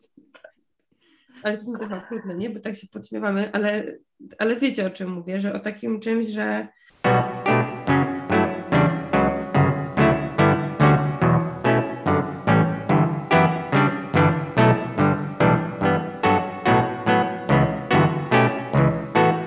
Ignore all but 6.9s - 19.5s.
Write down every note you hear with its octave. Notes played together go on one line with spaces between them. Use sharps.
B1 B2 G3 B3 F#4
B2 A3 D4 G4
F#2 C#3 F#3 C#4
G2 F#3 A3 E4
E2 C#3 G3 D4
C#2 C#3 F#3
G1 F#2 C#3
D2 C#3 F#3 A3 E4
G2 D3 G3 B3 E4
D2 D3 G3 C#4 F#4
E2 B2 F#3
B2 A3 C#4 E4
G1 F#2 D3
A1 A2 G3 C#4
G1 G2 E3
F#2 E3 B3 E4 G4
C#3 G3 D4
G1 G2 E3 G3 D4
B1 B2 A3 E4 A4
G2 D3 G3
B1 A2 E3 G3 D4
G2 E3 G3 B3
G2 F#3 B3 F#4 A4
B1 A2 F#3 B3 F#4
A2 F#3 B3
C#2 C#3 E3 B3
G1 G2 E3 B3 F#4
B2 A3 C#4 G4
C#2 C#3 E3
A2 E3 B3 F#4 A4